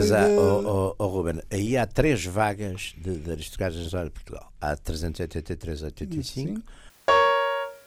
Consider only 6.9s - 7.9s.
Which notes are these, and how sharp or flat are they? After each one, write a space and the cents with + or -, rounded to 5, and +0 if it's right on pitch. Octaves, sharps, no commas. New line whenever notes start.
A#4 +0 C#5 +0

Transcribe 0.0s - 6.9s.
Mas há, de- oh, oh, oh, Ruben, aí há três vagas de, de aristocratas na história de Portugal. Há de 383 a 85, Sim.